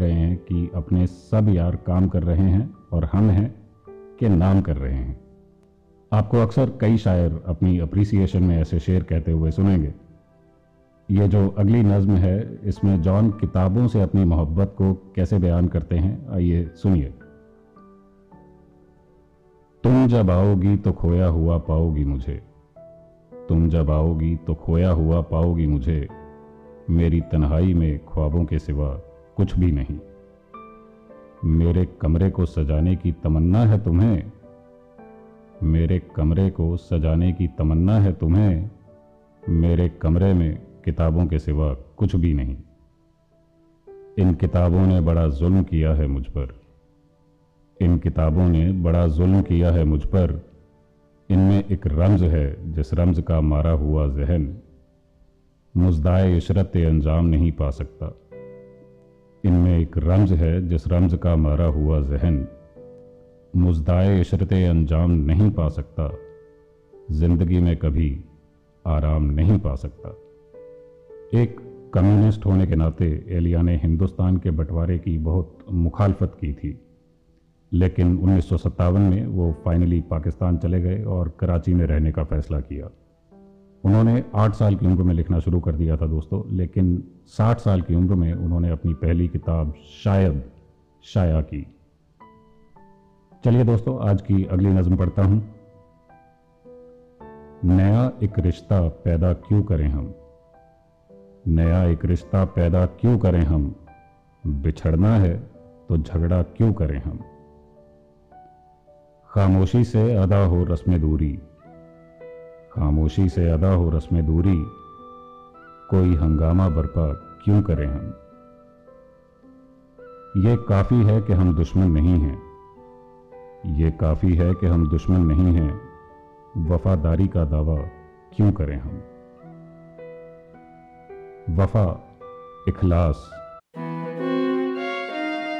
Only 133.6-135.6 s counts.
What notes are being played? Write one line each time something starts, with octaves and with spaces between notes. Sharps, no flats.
E3 B3
C4 F#4
C#5 F5
D#4 F5